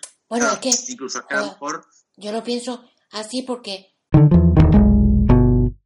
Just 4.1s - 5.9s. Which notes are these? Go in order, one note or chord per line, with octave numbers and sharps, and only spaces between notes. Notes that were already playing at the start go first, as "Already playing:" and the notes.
D3 D#3
E2 F3
D1 B1 E2 D#3
F1 B1 G#3
G1 B2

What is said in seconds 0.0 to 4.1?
Bueno, claro, es que incluso que a lo mejor yo lo pienso así porque